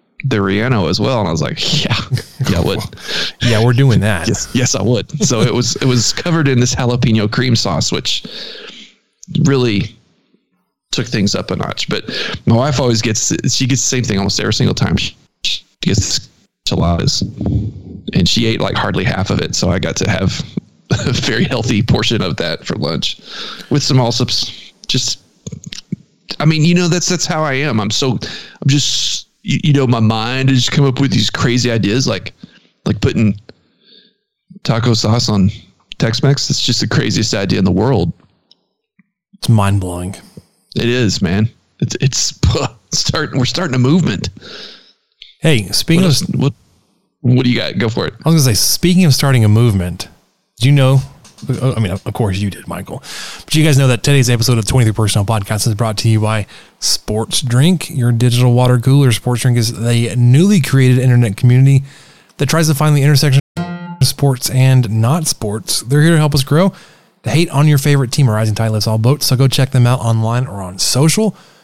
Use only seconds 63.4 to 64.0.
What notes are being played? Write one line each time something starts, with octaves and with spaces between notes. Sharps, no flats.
F3